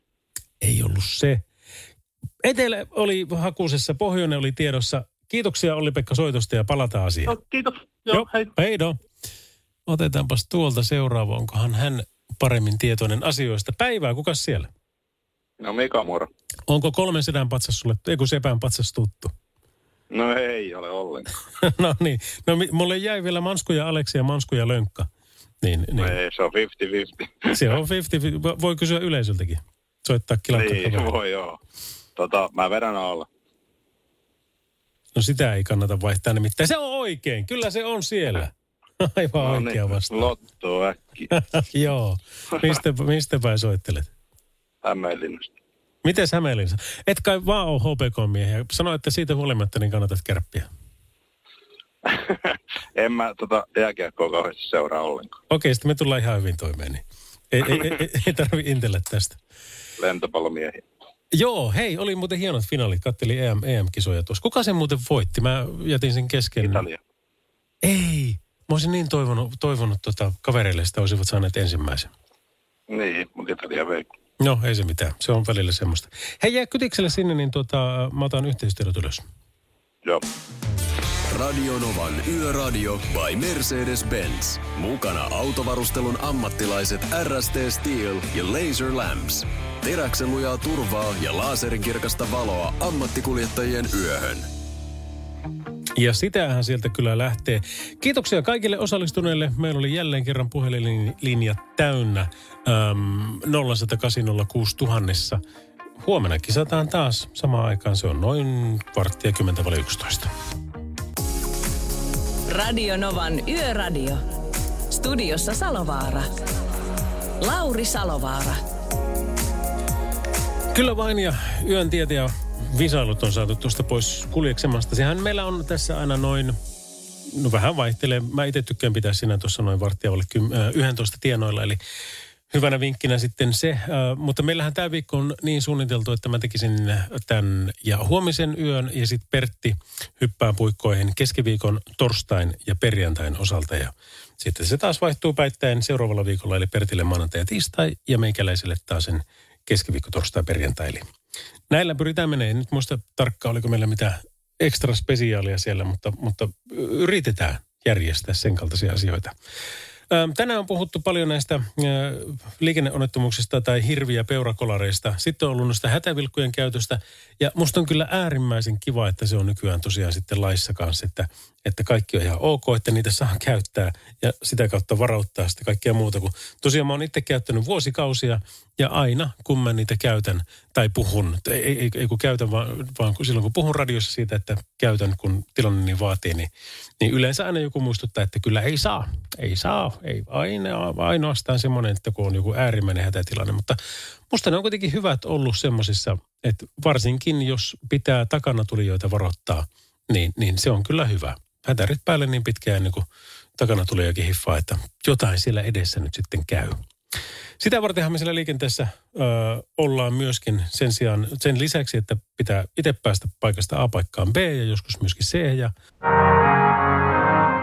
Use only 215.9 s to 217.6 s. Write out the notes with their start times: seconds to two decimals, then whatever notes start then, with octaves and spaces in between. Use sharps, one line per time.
216.02 F2 C3 D#3 F#3 A#4
216.38 C#3 F#3 A#3 C#4 G#4
216.74 F2 C#3 F#3 C#4 G#4
217.10 G#2 D#3 F#3 C4 D#4 C5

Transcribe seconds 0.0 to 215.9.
Ei ollut se. Etelä oli hakusessa, pohjoinen oli tiedossa. Kiitoksia Olli-Pekka soitosta ja palataan asiaan. No, kiitos. Joo, Joo hei. Heido. Otetaanpas tuolta seuraava, onkohan hän paremmin tietoinen asioista. Päivää, kuka siellä? No Mika Moro. Onko kolmen sedän patsas sulle, ei kun sepän patsas tuttu? No ei ole ollenkaan. no niin, no mulle jäi vielä Mansku ja Aleksi ja Mansku ja Lönkka. Niin, niin. Ei, se on 50-50. Se on 50, voi kysyä yleisöltäkin. Soittaa kilakka niin, voi joo. Tota, mä vedän alla. No sitä ei kannata vaihtaa nimittäin. Se on oikein, kyllä se on siellä. Aivan No oikea niin, vastaus. Lotto äkki. Joo. Mistä, mistä päin soittelet? Hämeenlinnasta. Miten Hämeenlinna? Et kai vaan ole HPK-miehiä. Sano, että siitä huolimatta niin kannatat kärppiä. en mä tota jääkiekkoa kauheasti seuraa ollenkaan. Okei, sitten me tullaan ihan hyvin toimeen. Niin. Ei, ei, ei, ei tarvi intellä tästä. Lentopallomiehiä. Joo, hei, oli muuten hienot finaalit. Kattelin EM, EM-kisoja tuossa. Kuka sen muuten voitti? Mä jätin sen kesken. Italia. Ei. Mä olisin niin toivonut, toivonut tota, kavereille, että olisivat saaneet ensimmäisen. Niin, mutta Italia vei. No, ei se mitään. Se on välillä semmoista. Hei, jää kytikselle sinne, niin tota, mä otan yhteystiedot ylös. Joo. Radio Novan Yöradio by Mercedes-Benz. Mukana autovarustelun ammattilaiset RST Steel ja Laser Lamps. Teräksen lujaa turvaa ja laserin kirkasta valoa ammattikuljettajien yöhön. Ja sitähän sieltä kyllä lähtee. Kiitoksia kaikille osallistuneille. Meillä oli jälleen kerran puhelinlinja täynnä äm, 0806000. Huomenna kisataan taas samaan aikaan. Se on noin varttia 10 vai 11. Radio Novan Yöradio. Studiossa Salovaara. Lauri Salovaara. Kyllä vain ja yön tietä ja visailut on saatu tuosta pois kuljeksemasta. Sehän meillä on tässä aina noin, no vähän vaihtelee. Mä itse tykkään pitää siinä tuossa noin varttia alle 11 tienoilla, eli hyvänä vinkkinä sitten se. Äh, mutta meillähän tämä viikko on niin suunniteltu, että mä tekisin tämän ja huomisen yön ja sitten Pertti hyppää puikkoihin keskiviikon torstain ja perjantain osalta ja sitten se taas vaihtuu päittäin seuraavalla viikolla, eli Pertille maanantai ja tiistai ja meikäläiselle taas sen keskiviikko, torstai, perjantai. Eli näillä pyritään menee. Nyt muista tarkkaan, oliko meillä mitään ekstra spesiaalia siellä, mutta, mutta yritetään järjestää sen kaltaisia asioita. Tänään on puhuttu paljon näistä liikenneonnettomuuksista tai hirviä peurakolareista. Sitten on ollut noista hätävilkkujen käytöstä. Ja musta on kyllä äärimmäisen kiva, että se on nykyään tosiaan sitten laissa kanssa, että, että kaikki on ihan ok, että niitä saa käyttää ja sitä kautta varauttaa sitten kaikkea muuta. Kun tosiaan mä oon itse käyttänyt vuosikausia ja aina kun mä niitä käytän tai puhun, ei, ei, ei kun käytän vaan, vaan kun silloin kun puhun radiossa siitä, että käytän kun tilanne niin vaatii, niin, niin yleensä aina joku muistuttaa, että kyllä ei saa, ei saa, ei aina, ainoastaan semmoinen, että kun on joku äärimmäinen hätätilanne, mutta musta ne on kuitenkin hyvät ollut semmoisissa, että varsinkin jos pitää takana tulijoita varoittaa, niin, niin se on kyllä hyvä. Hätärit päälle niin pitkään ennen kuin takana tulijoikin hiffaa, että jotain siellä edessä nyt sitten käy. Sitä vartenhan me siellä liikenteessä ö, ollaan myöskin sen sijaan, sen lisäksi, että pitää itse päästä paikasta A paikkaan B ja joskus myöskin C ja